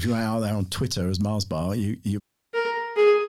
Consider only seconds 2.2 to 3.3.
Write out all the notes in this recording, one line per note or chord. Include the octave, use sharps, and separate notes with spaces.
A#4
G#4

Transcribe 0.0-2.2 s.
you were out there on Twitter as Mars Bar, you, your